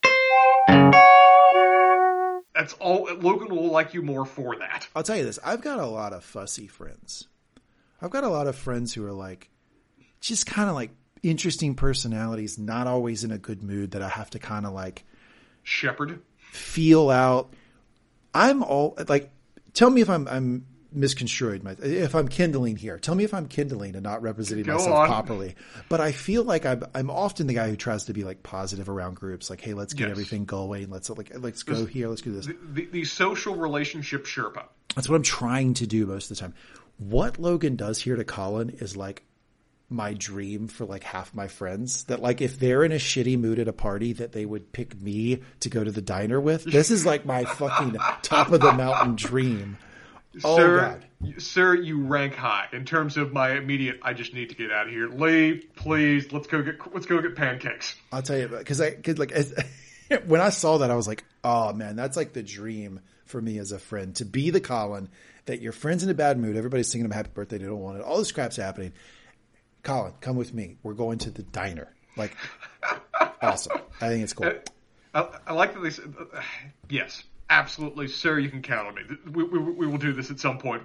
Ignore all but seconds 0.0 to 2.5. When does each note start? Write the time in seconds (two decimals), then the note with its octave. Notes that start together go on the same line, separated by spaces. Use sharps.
0.05 C5
0.31 G5
0.68 F#2 C#3
0.93 C#5 F#5
1.53 F#4